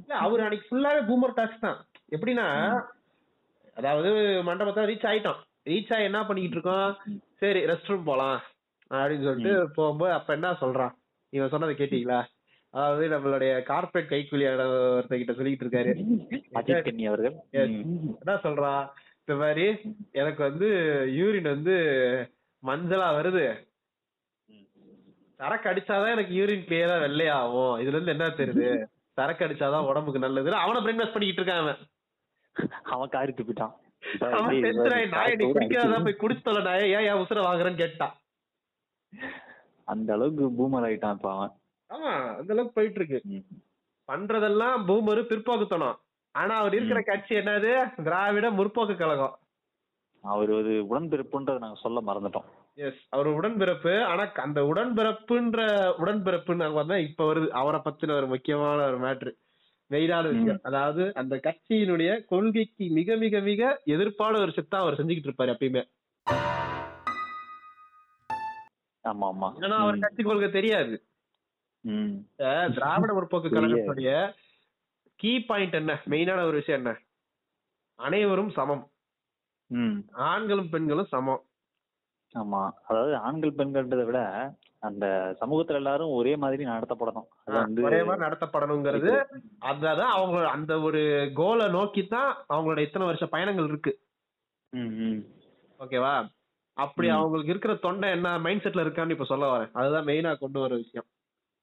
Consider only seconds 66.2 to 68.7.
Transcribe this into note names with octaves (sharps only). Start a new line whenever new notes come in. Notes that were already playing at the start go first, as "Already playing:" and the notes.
C2 F2 D5 A#5 B5
D#6 B6
A5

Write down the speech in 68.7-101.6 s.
ஆமா ஆமா ஏன்னா அவர் கட்சி கொள்கை தெரியாது. திராவிட முற்போக்கு கழகத்துடைய கீ பாயிண்ட் என்ன? மெயினான ஒரு விஷயம் என்ன? அனைவரும் சமம். ஆண்களும் பெண்களும் சமம். ஆமா. அதாவது ஆண்கள் பெண்கள்ன்றதை விட அந்த சமூகத்துல எல்லாரும் ஒரே மாதிரி நடத்தப்படணும். ஒரே மாதிரி நடத்தப்படணுங்கிறது. அதான் அவங்க அந்த ஒரு கோலை நோக்கி தான் அவங்களோட இத்தனை வருஷ பயணங்கள் இருக்கு. ஓகேவா அப்படி. அவங்களுக்கு இருக்கிற தொண்டை என்ன மைண்ட் செட்ல இருக்கான்னு இப்ப சொல்ல வரேன். அதுதான் மெயினா கொண்டு வர விஷயம்.